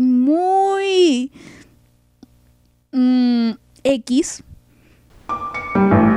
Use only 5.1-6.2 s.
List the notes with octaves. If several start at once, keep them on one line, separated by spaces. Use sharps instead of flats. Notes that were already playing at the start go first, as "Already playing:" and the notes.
D6
C#7
G3
A1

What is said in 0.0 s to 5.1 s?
muy mm, X,